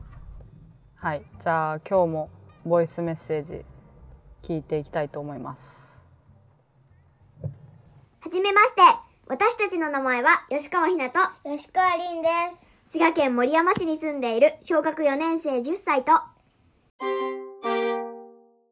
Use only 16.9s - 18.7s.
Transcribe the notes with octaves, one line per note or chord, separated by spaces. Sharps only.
C4 G4 C6
A#3 G4 D6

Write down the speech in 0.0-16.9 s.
はいじゃあ今日もボイスメッセージ聞いていきたいと思いますはじめまして。私たちの名前は吉川ひなと吉川凛です。滋賀県森山市に住んでいる小学4年生10歳と